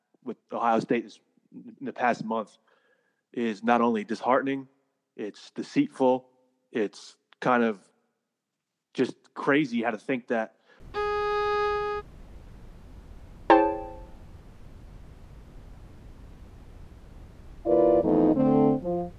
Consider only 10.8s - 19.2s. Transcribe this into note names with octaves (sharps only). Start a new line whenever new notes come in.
G#4
E4 G#4 C5 C#5 G5 A5
D#2 E4 F4 A#4 B4 D5
F2 E3 A3 B3 D#4
D3 A3 C4
F3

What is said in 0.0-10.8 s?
with Ohio State in the past month is not only disheartening, it's deceitful, it's kind of just crazy how to think that